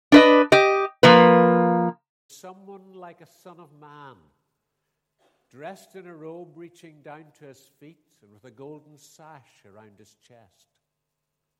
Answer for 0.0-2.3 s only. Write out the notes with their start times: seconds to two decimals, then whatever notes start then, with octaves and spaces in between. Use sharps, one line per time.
0.12 D4 B4 D#5
0.52 G4 D#5
1.03 F3 A#3 B4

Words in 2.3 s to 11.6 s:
someone like a son of man, dressed in a robe reaching down to his feet and with a golden sash around his chest.